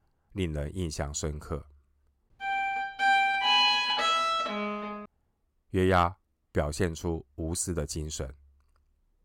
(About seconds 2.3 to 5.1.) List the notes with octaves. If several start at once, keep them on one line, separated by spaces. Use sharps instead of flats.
G5
G5
G#5 B5
E5
G#3